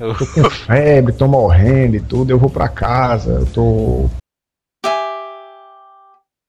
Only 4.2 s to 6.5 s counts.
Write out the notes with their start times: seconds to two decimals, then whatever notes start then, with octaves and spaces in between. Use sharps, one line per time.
4.84 G4 E5 G#5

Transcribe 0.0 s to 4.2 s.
Tô com febre, tô morrendo e tudo, eu vou pra casa, eu tô.